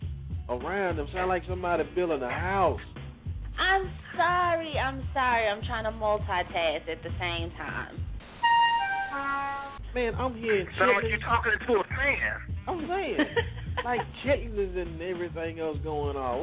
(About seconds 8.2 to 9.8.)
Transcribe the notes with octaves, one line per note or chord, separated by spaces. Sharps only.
A#5
G5
C#4